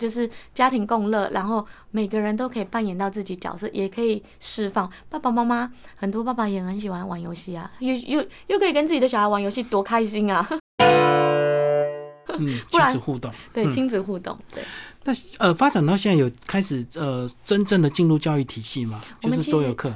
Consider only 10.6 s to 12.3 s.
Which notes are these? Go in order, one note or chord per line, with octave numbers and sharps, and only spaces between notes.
D3 F4 B4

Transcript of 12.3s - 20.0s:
嗯， 亲子互动，对，亲子互动，对。那呃，发展到现在有开始呃，真正的进入教育体系吗？就是桌游课。